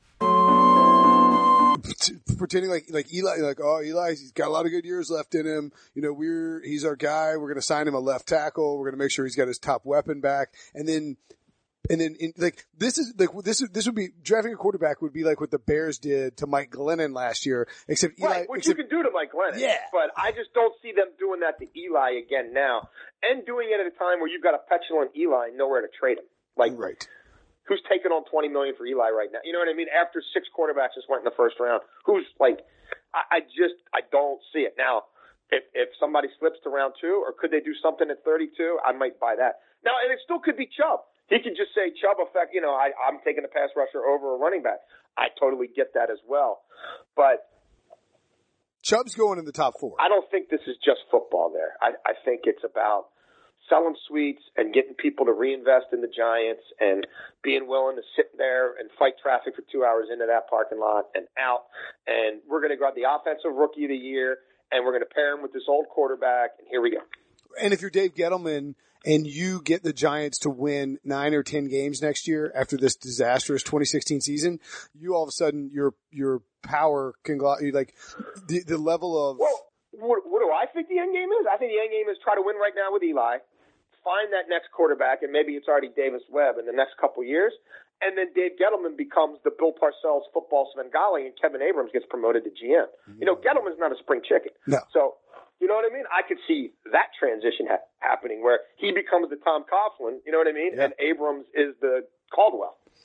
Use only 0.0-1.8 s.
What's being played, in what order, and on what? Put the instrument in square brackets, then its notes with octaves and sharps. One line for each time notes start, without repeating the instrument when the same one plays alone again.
[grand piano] F#3 A3 [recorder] C6
[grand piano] B3 D4
C4 E4
B3 D4
[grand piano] B3 D4 [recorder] C6
[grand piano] B3 D4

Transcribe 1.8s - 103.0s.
pretending like like Eli, like oh Eli, he's got a lot of good years left in him. You know, we're he's our guy. We're going to sign him a left tackle. We're going to make sure he's got his top weapon back, and then. And then, in, like this is like this is this would be drafting a quarterback would be like what the Bears did to Mike Glennon last year, except Eli. Right, which except, you can do to Mike Glennon. Yeah. But I just don't see them doing that to Eli again now. And doing it at a time where you've got a petulant Eli nowhere to trade him. Like, right. who's taking on 20 million for Eli right now? You know what I mean? After six quarterbacks just went in the first round, who's like, I, I just, I don't see it. Now, if, if somebody slips to round two, or could they do something at 32, I might buy that. Now, and it still could be Chubb. He could just say Chubb effect, you know, I, I'm taking a pass rusher over a running back. I totally get that as well. But Chubb's going in the top four. I don't think this is just football there. I, I think it's about selling suites and getting people to reinvest in the Giants and being willing to sit there and fight traffic for two hours into that parking lot and out. And we're going to grab the offensive rookie of the year and we're going to pair him with this old quarterback. And here we go. And if you're Dave Gettleman and you get the Giants to win nine or ten games next year after this disastrous 2016 season, you all of a sudden your your power can go like the the level of Well, what, what do I think the end game is? I think the end game is try to win right now with Eli, find that next quarterback, and maybe it's already Davis Webb in the next couple years. And then Dave Gettleman becomes the Bill Parcells football Svengali, and Kevin Abrams gets promoted to GM. Mm-hmm. You know, Gettleman's not a spring chicken. No. So, you know what I mean? I could see that transition ha- happening where he becomes the Tom Coughlin, you know what I mean? Yeah. And Abrams is the Caldwell.